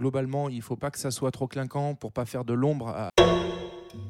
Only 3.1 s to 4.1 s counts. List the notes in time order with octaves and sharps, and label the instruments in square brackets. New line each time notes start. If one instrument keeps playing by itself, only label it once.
[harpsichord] E3 F3 A#4 C#5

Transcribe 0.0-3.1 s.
globalement, il faut pas que ça soit trop clinquant pour pas faire de l'ombre à,